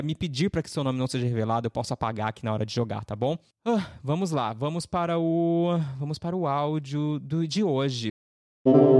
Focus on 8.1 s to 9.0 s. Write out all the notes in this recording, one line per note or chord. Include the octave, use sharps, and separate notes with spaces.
C3
D3
C3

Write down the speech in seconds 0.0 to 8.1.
me pedir para que seu nome não seja revelado, eu posso apagar aqui na hora de jogar, tá bom? Ah, vamos lá, vamos para o vamos para o áudio do, de hoje.